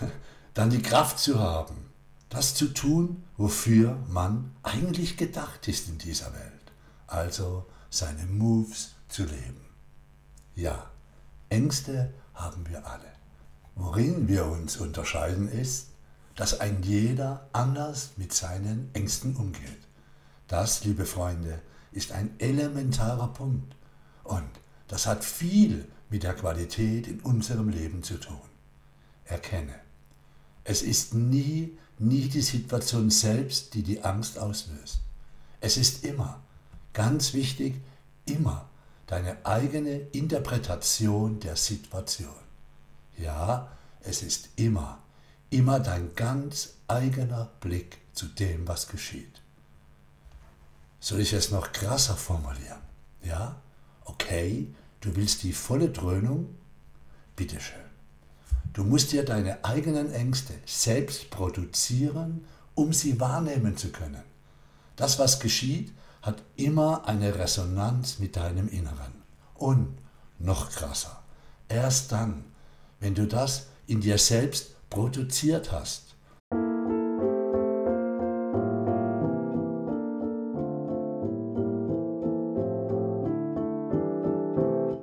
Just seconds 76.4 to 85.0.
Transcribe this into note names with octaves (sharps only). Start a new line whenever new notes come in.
A#3 E4 A4
A#3 E4 A4
A3 C4 G4
A3 C4 G4
A#3 F4 C5
A#3 F4 C5
A2 G3 A#3 F4
A2 G3 A#3 F4
C3 E3 A#3
C3 E3 A#3
A#3 D4 A4
A#3 D4 A4
D3 A3 C4 F4 C5
D3 A3 C4 F4 C5
A2 G3 A#3 E4
A2 G3 A#3 E4
E3 A#3 E4 A4 C5
E3 A#3 E4 A4 C5
A2 F3 A3 C4 G4
A2 F3 A3 C4 G4
D3 A3 E4
D3 A3 E4
E3 G3 D4 A4
E3 G3 D4 A4
C3 E3 A3 C4 G4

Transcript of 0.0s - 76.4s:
dann die Kraft zu haben, das zu tun, wofür man eigentlich gedacht ist in dieser Welt, also seine Moves zu leben. Ja, Ängste haben wir alle. Worin wir uns unterscheiden ist, dass ein jeder anders mit seinen Ängsten umgeht. Das, liebe Freunde, ist ein elementarer Punkt und das hat viel mit der Qualität in unserem Leben zu tun. Erkenne, es ist nie, nie die Situation selbst, die die Angst auslöst. Es ist immer, ganz wichtig, immer deine eigene Interpretation der Situation. Ja, es ist immer, immer dein ganz eigener Blick zu dem, was geschieht. Soll ich es noch krasser formulieren? Ja? Okay, du willst die volle Dröhnung? Bitteschön. Du musst dir deine eigenen Ängste selbst produzieren, um sie wahrnehmen zu können. Das, was geschieht, hat immer eine Resonanz mit deinem Inneren. Und noch krasser, erst dann, wenn du das in dir selbst produziert hast,